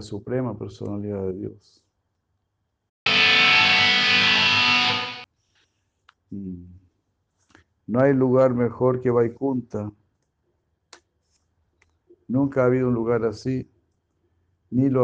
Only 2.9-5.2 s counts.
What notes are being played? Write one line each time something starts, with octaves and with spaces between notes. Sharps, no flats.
B3 A4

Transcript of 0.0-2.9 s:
suprema personalidad de Dios.